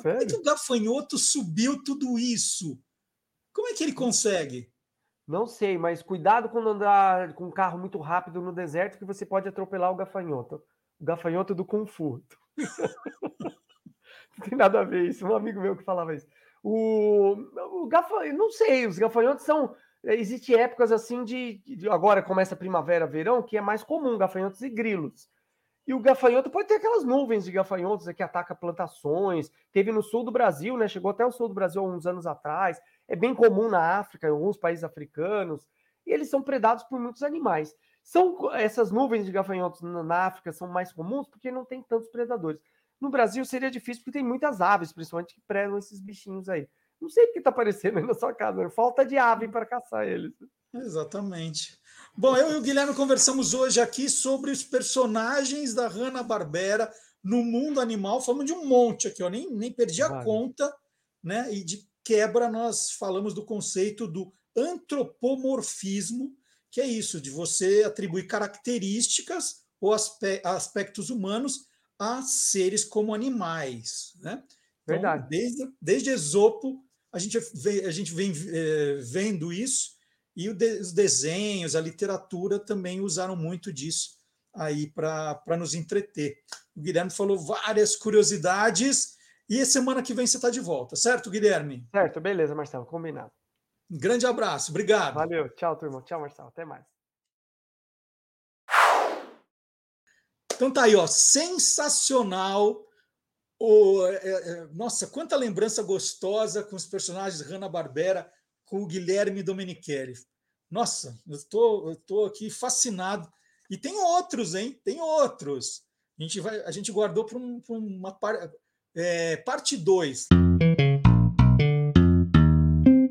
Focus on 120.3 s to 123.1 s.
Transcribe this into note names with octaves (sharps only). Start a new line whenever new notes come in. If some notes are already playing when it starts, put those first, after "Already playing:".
F2
E3
C#3
A#1
B1
D3
F2
D#2
C4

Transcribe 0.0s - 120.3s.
Como é que o gafanhoto subiu tudo isso? Como é que ele consegue? Não sei, mas cuidado quando andar com um carro muito rápido no deserto, que você pode atropelar o gafanhoto. O gafanhoto do Fu. não tem nada a ver isso. Um amigo meu que falava isso. O, o gafanhoto, não sei, os gafanhotos são. Existem épocas assim de, de. Agora começa primavera, verão, que é mais comum, gafanhotos e grilos. E o gafanhoto pode ter aquelas nuvens de gafanhotos que atacam plantações. Teve no sul do Brasil, né? Chegou até o sul do Brasil há uns anos atrás. É bem comum na África, em alguns países africanos. E eles são predados por muitos animais. São essas nuvens de gafanhotos na África são mais comuns porque não tem tantos predadores. No Brasil seria difícil porque tem muitas aves, principalmente que predam esses bichinhos aí. Não sei o que está aparecendo aí na sua casa, né? falta de ave para caçar eles. Exatamente. Bom, eu e o Guilherme conversamos hoje aqui sobre os personagens da Hanna-Barbera no mundo animal. Falamos de um monte aqui, eu nem, nem perdi a vale. conta, né? E de quebra nós falamos do conceito do antropomorfismo, que é isso, de você atribuir características ou aspectos humanos a seres como animais, né? Então, Verdade. Desde, desde Esopo, a gente vem, a gente vem é, vendo isso e os desenhos, a literatura também usaram muito disso aí para nos entreter. O Guilherme falou várias curiosidades e semana que vem você está de volta, certo, Guilherme? Certo, beleza, Marcelo, combinado. Um grande abraço, obrigado. Valeu, tchau, turma. Tchau, Marcelo, até mais. Então tá aí, ó, sensacional. Oh, é, é, nossa, quanta lembrança gostosa com os personagens Hanna-Barbera com o Guilherme Domenichelli. Nossa, eu tô, tô aqui fascinado. E tem outros, hein? Tem outros. A gente, vai, a gente guardou para um, uma par, é, parte 2.